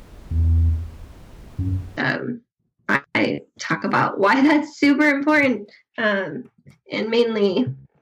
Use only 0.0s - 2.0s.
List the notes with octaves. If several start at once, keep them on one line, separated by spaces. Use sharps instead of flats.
E2
F#2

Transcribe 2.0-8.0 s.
um, I, I, talk about why that's super important. Um, and mainly,